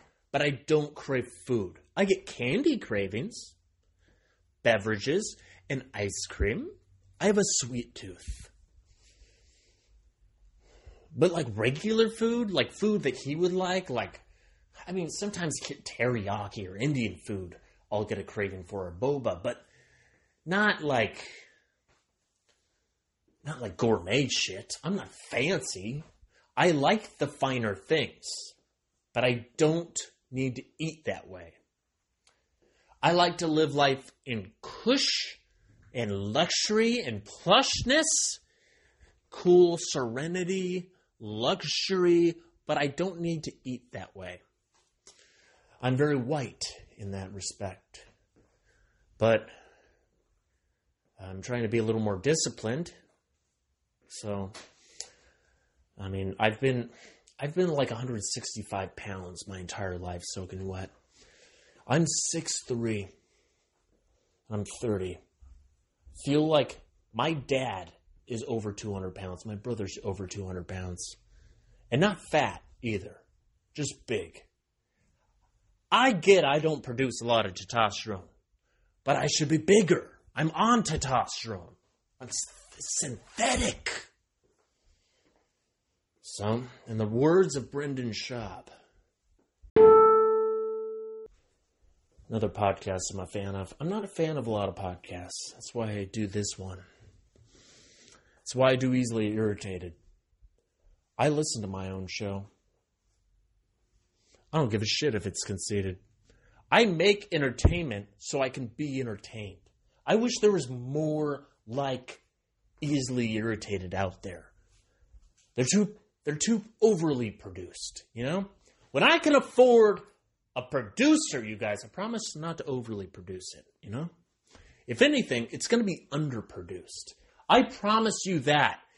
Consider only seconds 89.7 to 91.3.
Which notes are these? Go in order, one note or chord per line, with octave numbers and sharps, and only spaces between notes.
A4